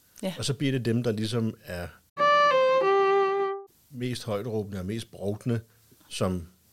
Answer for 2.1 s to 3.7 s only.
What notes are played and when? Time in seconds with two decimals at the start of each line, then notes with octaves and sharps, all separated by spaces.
2.18 D5
2.51 C5
2.84 G4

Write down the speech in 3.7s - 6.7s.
mest højderåbende og mest brugende, som